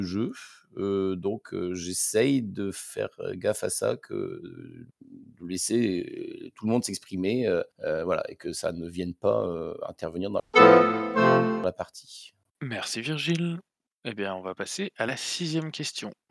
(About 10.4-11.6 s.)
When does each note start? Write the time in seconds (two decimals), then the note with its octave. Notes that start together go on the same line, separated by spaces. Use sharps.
10.55 A2 F3 B3 A4
11.16 C3 F3 A3 C5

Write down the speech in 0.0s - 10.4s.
jeu. Euh, donc euh, j'essaye de faire gaffe à ça, de laisser tout le monde s'exprimer, euh, voilà, et que ça ne vienne pas intervenir dans